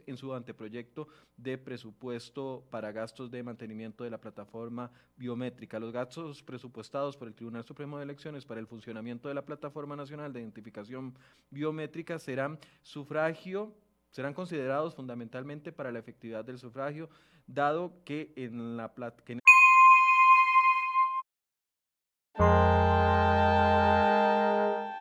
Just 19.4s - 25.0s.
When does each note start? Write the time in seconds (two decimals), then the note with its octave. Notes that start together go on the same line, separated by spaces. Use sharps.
19.47 C6 D#7
22.40 F2 G#3 A#4 G5 A5 C6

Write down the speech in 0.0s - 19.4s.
en su anteproyecto de presupuesto para gastos de mantenimiento de la plataforma biométrica. Los gastos presupuestados por el Tribunal Supremo de Elecciones para el funcionamiento de la Plataforma Nacional de Identificación Biométrica serán sufragio serán considerados fundamentalmente para la efectividad del sufragio, dado que en,